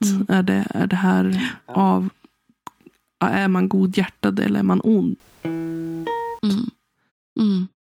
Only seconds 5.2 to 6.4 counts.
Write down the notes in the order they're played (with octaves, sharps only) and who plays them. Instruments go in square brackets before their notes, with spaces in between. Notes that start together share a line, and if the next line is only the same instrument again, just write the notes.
[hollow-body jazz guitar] E3
A#4